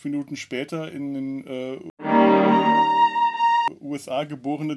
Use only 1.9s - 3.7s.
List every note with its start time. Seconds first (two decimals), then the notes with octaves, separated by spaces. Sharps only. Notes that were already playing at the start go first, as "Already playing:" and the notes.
2.04 D#3 G3 A#3 C#4
2.47 A#5
3.34 A#5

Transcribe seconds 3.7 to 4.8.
USA geborene